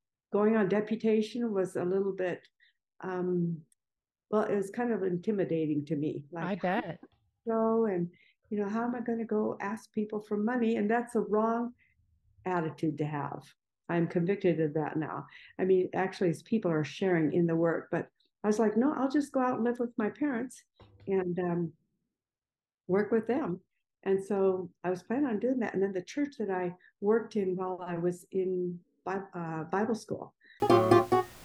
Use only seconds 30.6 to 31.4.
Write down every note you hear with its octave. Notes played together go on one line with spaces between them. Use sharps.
G#4
A2 F#3 F4 G4
F4 G4
F#4 G#4